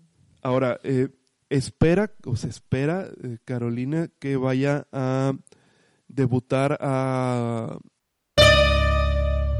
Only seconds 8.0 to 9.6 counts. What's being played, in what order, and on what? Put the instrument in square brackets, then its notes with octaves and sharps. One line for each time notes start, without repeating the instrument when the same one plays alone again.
[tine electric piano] C#2 G#2 [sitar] D5 D#5